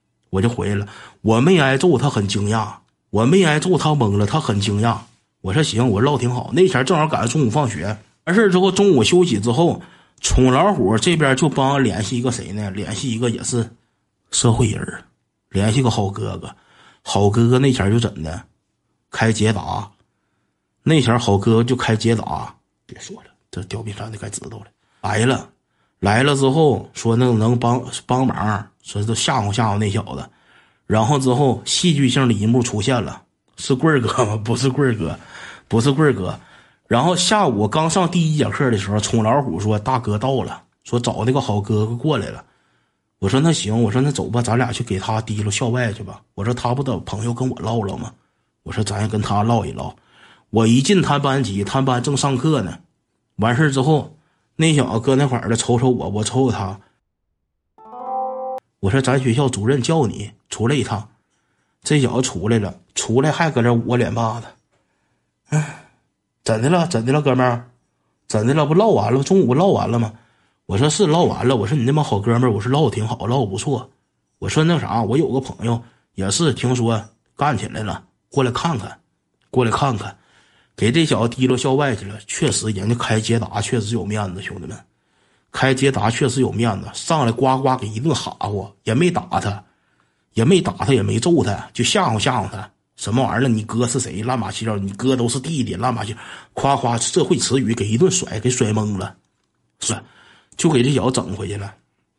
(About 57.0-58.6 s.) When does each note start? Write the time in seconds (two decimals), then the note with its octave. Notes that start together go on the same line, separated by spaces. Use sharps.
57.78 A4
57.85 A3
57.92 B3
57.99 C4
58.06 G4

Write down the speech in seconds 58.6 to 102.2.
我说：“咱学校主任叫你出来一趟。”这小子出来了，出来还搁这捂脸巴子。哎，怎的了？怎的了，哥们儿？怎的了？不唠完了？中午唠完了吗？我说是唠完了。我说你那帮好哥们儿，我说唠的挺好，唠的不错。我说那啥，我有个朋友也是听说干起来了，过来看看，过来看看。给这小子提溜校外去了，确实人家开捷达确实有面子，兄弟们，开捷达确实有面子。上来呱呱给一顿哈呼，也没打他，也没打他，也没揍他，就吓唬吓唬他。什么玩意儿了？你哥是谁？乱八七糟，你哥都是弟弟，乱八七，夸夸社会词语给一顿甩，给甩懵了，是，就给这小子整回去了。